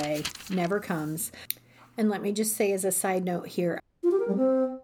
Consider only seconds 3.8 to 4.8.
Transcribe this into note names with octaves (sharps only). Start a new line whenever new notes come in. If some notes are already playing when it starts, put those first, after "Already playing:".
F4
G4
A#4
G3
C4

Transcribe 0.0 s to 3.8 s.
way, never comes. And let me just say as a side note here,